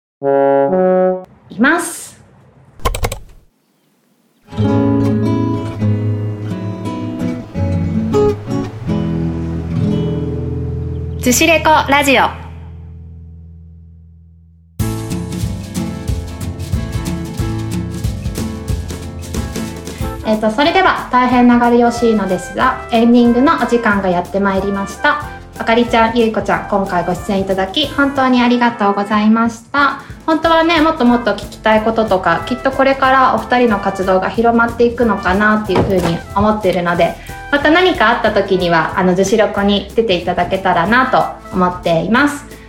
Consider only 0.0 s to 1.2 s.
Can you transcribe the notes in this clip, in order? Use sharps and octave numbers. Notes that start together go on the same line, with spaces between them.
C#3
F#3